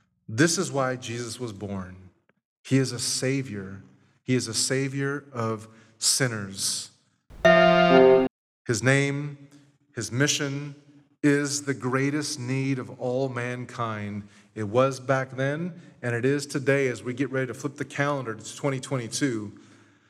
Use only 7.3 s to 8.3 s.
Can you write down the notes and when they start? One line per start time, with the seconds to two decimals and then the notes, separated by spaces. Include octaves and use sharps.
7.45 F3 E5
7.90 C3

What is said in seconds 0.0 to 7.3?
This is why Jesus was born. He is a Savior, He is a Savior of sinners.